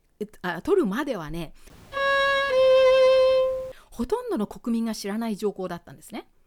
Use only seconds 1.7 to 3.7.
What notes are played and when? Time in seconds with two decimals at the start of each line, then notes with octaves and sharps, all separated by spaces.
1.94 C#5
2.53 C5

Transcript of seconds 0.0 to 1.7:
あ取るまではね